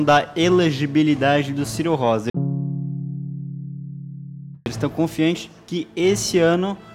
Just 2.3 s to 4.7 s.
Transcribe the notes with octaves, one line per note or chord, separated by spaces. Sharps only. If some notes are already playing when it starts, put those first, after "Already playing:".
C#3 F3